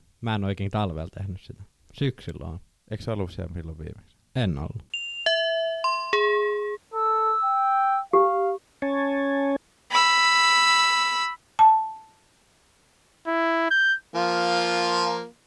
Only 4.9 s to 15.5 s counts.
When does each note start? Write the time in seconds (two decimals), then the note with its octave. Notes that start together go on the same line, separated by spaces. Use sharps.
4.94 F7
5.26 E5
5.84 C6
6.13 G#4
6.94 A4 E6
7.44 G5
8.13 G4 F5
8.82 C#4 C#5 G#5 A5
9.90 B5 E6
11.59 A5
13.27 E4
13.70 G6
14.14 F3 A#3 F4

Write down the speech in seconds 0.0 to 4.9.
Mä en oikein talvella tehnyt sitä. Syksyllä on. Eikö se ollut siellä milloin viimeksi? En ollut.